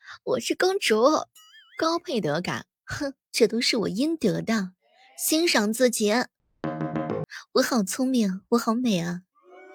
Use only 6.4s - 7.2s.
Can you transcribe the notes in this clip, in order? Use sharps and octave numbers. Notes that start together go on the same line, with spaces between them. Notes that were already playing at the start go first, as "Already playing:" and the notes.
D#2
D#2
D#2
G#1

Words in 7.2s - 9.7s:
我好聪明，我好美啊。